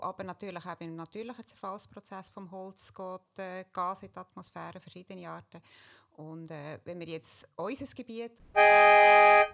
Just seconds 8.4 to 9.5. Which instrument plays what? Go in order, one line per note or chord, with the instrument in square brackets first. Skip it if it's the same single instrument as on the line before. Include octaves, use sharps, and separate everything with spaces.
[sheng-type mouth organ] G#4 D#5 G5 G#5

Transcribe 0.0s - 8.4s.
aber natürlich auch im natürlichen Zerfallsprozess vom Holz geht, äh, Gas in die Atmosphäre, verschiedene Arten. Und äh, wenn wir jetzt unser Gebiet,